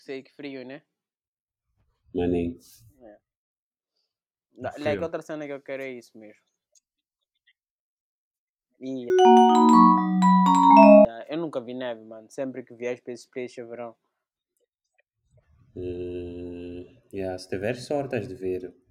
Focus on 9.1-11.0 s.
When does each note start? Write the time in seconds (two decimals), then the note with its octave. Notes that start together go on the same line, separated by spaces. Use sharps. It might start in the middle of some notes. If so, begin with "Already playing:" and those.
Already playing: F#4
9.19 F#5
9.25 A#3
9.37 F#5
9.49 D#4
9.55 B5
9.69 B5
9.73 F#3 C#6
9.98 F#3
10.22 F#3 B5
10.46 C#4 A#5
10.55 B5
10.63 A#5
10.71 G#3
10.77 E5
10.83 D#5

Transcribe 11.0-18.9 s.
ah, eu nunca vi neve, mano. Sempre que viajo para esses places é verão. Hum, yeah, se tiveres sorte, has de ver.